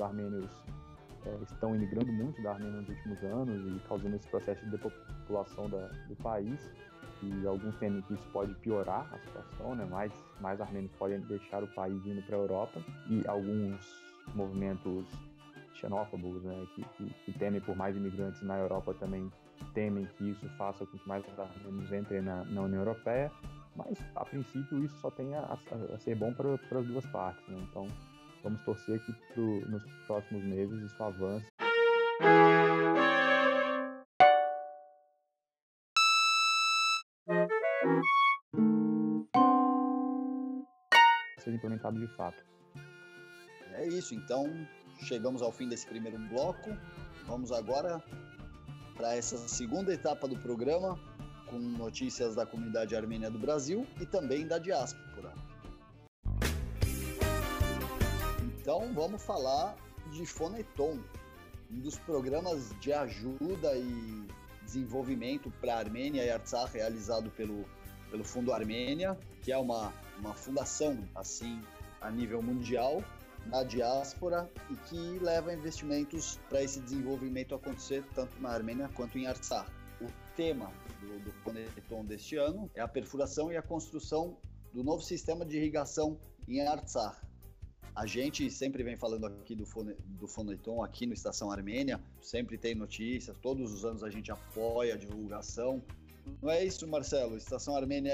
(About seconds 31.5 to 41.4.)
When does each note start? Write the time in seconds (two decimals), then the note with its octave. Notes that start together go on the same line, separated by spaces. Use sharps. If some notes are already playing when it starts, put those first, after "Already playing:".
31.61 A#4
32.22 E3 G#4
32.96 C4 C#5 D5
34.20 D5 F#5
35.97 E6
37.28 F3 F4 G#4 D#5
37.49 A4
37.62 B4 C#5 E5
37.83 E3 C4 C#4 E4 F#4 A#4
38.03 C#6
38.53 D#3 A3
39.34 B3 C4 D4 F#5 C6
40.92 A#5 F#6 A#6 C#7 F7